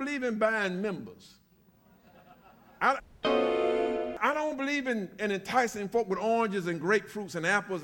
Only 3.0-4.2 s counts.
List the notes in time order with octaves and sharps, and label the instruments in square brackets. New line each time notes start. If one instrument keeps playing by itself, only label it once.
[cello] B3 F4 [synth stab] C#4 F#4 C5 [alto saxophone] A4 [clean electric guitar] D#5